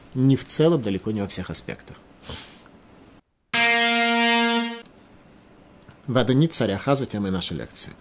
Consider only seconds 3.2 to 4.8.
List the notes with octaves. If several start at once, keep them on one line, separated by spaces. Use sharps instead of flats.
A#3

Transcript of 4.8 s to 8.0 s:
Вадани царя Ахаза, тема нашей лекции.